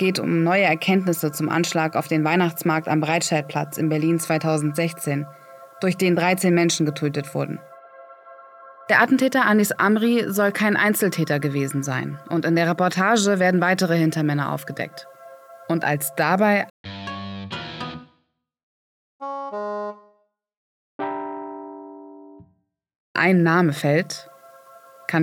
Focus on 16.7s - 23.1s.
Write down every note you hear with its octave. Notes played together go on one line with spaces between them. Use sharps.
G2
C#5
D#2 A#2 E3 B4 F5
B3
C#4
G#3
D4 G4 E5 G5 A#5 B5